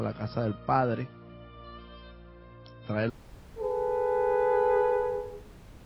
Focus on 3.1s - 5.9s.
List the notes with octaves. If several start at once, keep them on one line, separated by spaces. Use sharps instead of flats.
G#4 A4 B4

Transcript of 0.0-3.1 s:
a la casa del Padre, traer